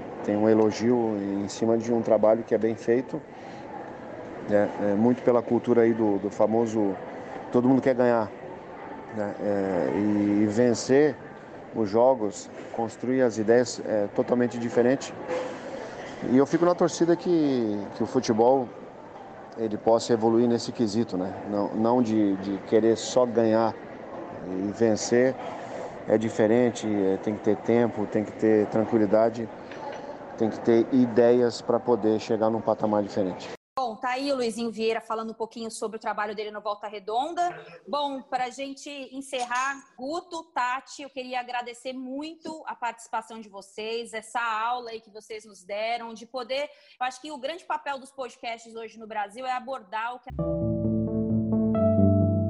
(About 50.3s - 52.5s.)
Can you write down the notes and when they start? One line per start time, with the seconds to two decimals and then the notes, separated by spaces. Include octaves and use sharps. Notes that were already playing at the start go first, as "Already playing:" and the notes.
Already playing: C#2
50.39 E3 D5
50.62 A2
50.85 A2
51.07 A3
51.30 A2
51.53 A3
51.75 G2 E5
51.98 G2
52.21 E3